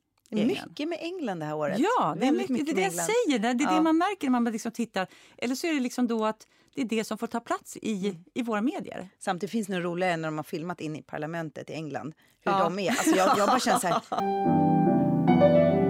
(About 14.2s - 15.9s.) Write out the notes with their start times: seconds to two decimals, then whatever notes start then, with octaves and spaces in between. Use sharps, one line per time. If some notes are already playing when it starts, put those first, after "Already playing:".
Already playing: G3 G5
14.44 G2 E3 G3 B3 D4
14.85 C#3 E3 B3 D4
15.27 F#2 E3 B3 E4 F#5
15.41 D5
15.55 E5
15.68 C#3 G3 C#4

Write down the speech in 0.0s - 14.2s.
Mycket med England det här året. Ja, det är, mycket, mycket det, det jag säger. Det är ja. det man märker när man liksom tittar. Eller så är det liksom då att det är det som får ta plats i, mm. i våra medier. Samtidigt finns det roligare när de har filmat in i parlamentet i England. Hur ja. de är. Alltså jag, jag bara känner så här,